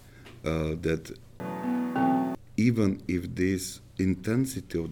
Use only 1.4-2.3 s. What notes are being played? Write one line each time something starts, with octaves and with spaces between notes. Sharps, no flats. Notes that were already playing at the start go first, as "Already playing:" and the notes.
Already playing: E2 B2 F#3 A3 C#4
B3
E2 B2 F#3 A3 C4 C#4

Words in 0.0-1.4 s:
uh, that